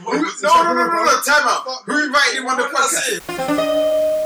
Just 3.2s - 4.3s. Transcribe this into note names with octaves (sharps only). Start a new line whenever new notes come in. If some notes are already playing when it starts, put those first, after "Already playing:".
F4
C4
D4
D#5